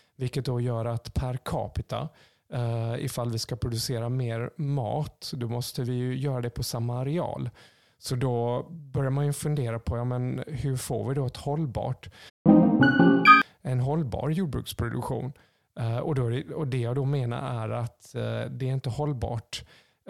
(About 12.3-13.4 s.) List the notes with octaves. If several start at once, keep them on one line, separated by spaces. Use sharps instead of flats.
E3 F3 G#3 C4 D#4
A#3
C3 C#4 F#6
F3 A3 C#4 G4
D#6 G6 G#6 D7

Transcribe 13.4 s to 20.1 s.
en hållbar jordbruksproduktion? Eh, och, då, och Det jag då menar är att uh, det är inte hållbart.